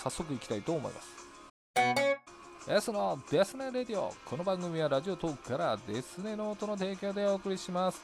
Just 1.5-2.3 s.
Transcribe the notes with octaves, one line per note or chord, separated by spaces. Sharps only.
B2 B3
C#4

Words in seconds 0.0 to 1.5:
早速行きたいと思います。